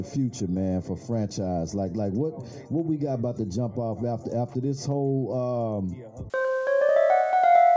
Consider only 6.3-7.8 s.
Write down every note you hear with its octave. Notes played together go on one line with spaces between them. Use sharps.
C5
C5
C#5
D5
D#5
E5
F#5
F#5
F5
E5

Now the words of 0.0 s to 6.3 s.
future, man, for franchise? Like like what what we got about to jump off after after this whole um